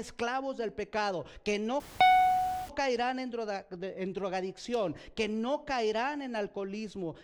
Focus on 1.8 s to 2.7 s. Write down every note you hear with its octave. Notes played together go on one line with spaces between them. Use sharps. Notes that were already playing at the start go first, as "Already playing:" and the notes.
F#5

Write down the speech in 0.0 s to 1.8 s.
esclavos del pecado, que no